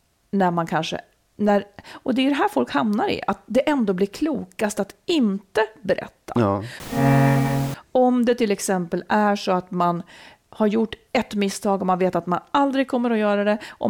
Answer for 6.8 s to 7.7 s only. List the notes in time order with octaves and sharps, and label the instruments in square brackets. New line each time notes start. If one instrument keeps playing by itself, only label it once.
[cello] C#3 A#3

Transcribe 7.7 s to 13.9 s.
Om det till exempel är så att man har gjort ett misstag och man vet att man aldrig kommer att göra det och